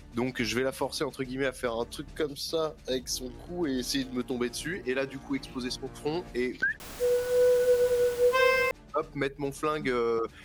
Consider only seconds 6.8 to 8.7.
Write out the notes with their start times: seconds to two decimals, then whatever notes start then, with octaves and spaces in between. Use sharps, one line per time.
7.00 B4
8.33 C5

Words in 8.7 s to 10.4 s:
hop, mettre mon flingue, euh,